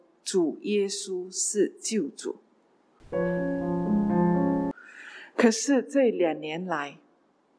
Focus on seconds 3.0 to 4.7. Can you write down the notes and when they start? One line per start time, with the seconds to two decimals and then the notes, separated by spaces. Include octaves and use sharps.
3.12 F3 B4 C#5
3.37 C#4
3.61 F3
3.86 G#3
4.10 F3
4.35 C#4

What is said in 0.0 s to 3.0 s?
主耶稣是救主，